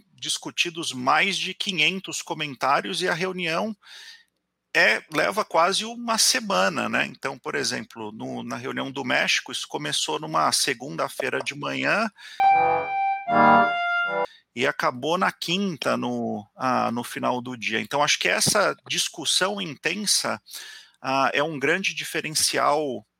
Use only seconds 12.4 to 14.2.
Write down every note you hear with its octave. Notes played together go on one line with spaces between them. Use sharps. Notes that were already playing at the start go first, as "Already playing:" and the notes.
Already playing: G5
F#2 C#3 E3
G#2 D#3 G3 A#3 F5
E3 G3